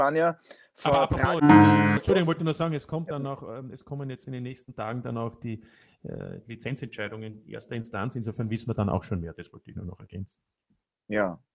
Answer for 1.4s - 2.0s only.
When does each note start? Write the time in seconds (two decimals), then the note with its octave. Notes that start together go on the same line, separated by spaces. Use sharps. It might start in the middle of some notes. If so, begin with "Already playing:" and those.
Already playing: D3
1.49 G#2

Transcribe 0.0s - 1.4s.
waren ja vor Aber apropos,